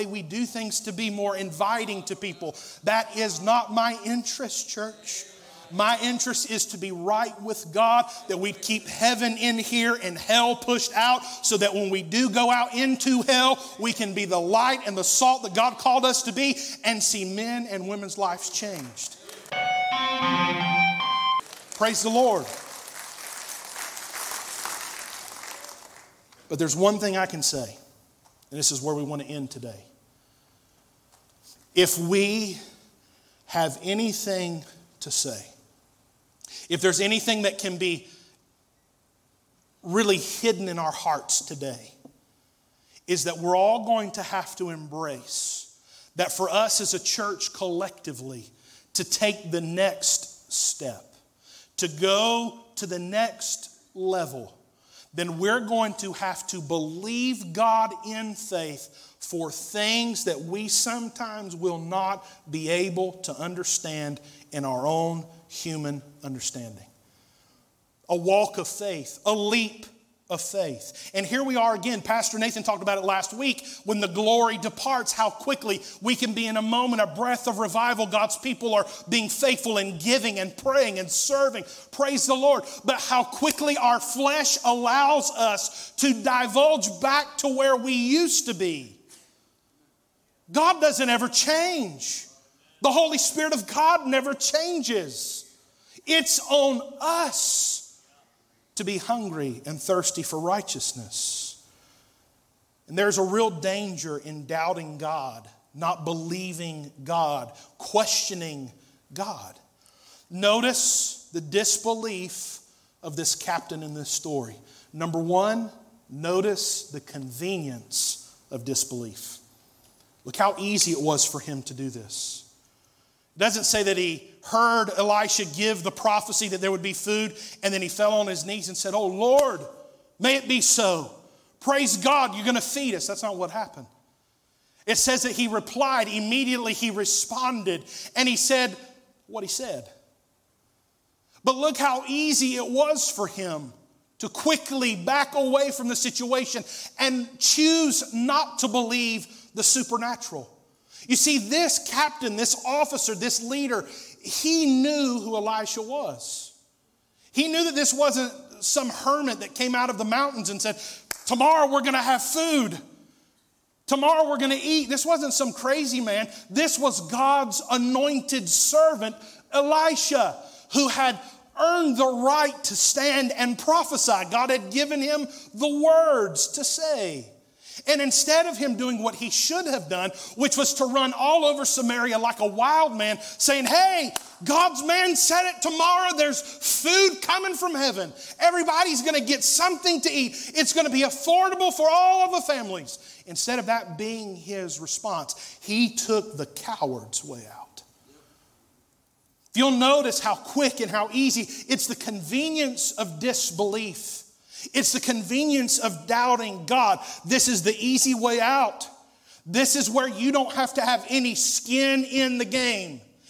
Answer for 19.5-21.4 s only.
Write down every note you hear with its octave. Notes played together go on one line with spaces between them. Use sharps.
F#5
C4
F3
G5
C6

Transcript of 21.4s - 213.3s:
Praise the Lord. But there's one thing I can say, and this is where we want to end today. If we have anything to say, if there's anything that can be really hidden in our hearts today, is that we're all going to have to embrace that for us as a church collectively to take the next step, to go to the next level, then we're going to have to believe God in faith for things that we sometimes will not be able to understand in our own human understanding. A walk of faith, a leap of faith. And here we are again. Pastor Nathan talked about it last week. When the glory departs, how quickly we can be in a moment, a breath of revival. God's people are being faithful and giving and praying and serving. Praise the Lord. But how quickly our flesh allows us to divulge back to where we used to be. God doesn't ever change. The Holy Spirit of God never changes. It's on us to be hungry and thirsty for righteousness. And there's a real danger in doubting God, not believing God, questioning God. Notice the disbelief of this captain in this story. Number one, notice the convenience of disbelief. Look how easy it was for him to do this. Doesn't say that he heard Elisha give the prophecy that there would be food and then he fell on his knees and said, Oh Lord, may it be so. Praise God, you're going to feed us. That's not what happened. It says that he replied, immediately he responded, and he said what he said. But look how easy it was for him to quickly back away from the situation and choose not to believe the supernatural. You see, this captain, this officer, this leader, he knew who Elisha was. He knew that this wasn't some hermit that came out of the mountains and said, Tomorrow we're going to have food. Tomorrow we're going to eat. This wasn't some crazy man. This was God's anointed servant, Elisha, who had earned the right to stand and prophesy. God had given him the words to say. And instead of him doing what he should have done, which was to run all over Samaria like a wild man, saying, Hey, God's man said it tomorrow. There's food coming from heaven. Everybody's going to get something to eat. It's going to be affordable for all of the families. Instead of that being his response, he took the coward's way out. If you'll notice how quick and how easy, it's the convenience of disbelief it's the convenience of doubting God. This is the easy way out. This is where you don't have to have any skin in the game.